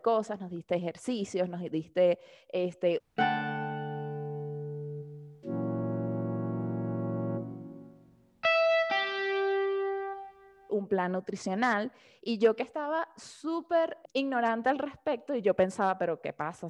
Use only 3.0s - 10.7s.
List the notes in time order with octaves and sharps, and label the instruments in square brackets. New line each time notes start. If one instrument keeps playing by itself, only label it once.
[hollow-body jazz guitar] D3 A3 [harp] F#5 G5 A5
[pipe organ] A#2 E3 F#3 C#4
[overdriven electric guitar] E5
G4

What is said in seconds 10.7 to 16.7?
un plan nutricional, y yo que estaba súper ignorante al respecto, y yo pensaba, pero ¿qué pasa